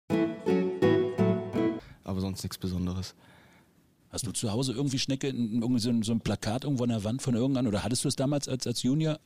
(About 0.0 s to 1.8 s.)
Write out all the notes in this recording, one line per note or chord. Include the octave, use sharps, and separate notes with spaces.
E3 A3 E4
F#3 C#4 F#4 A4
A2 E3 B3 F#4
A2 F#3 A3
B2 A3 E4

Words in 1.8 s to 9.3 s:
aber sonst nichts Besonderes. Hast du zu Hause irgendwie Schnecke, irgendwie so ein, so ein Plakat irgendwo an der Wand von irgendwann oder hattest du es damals als, als Junior?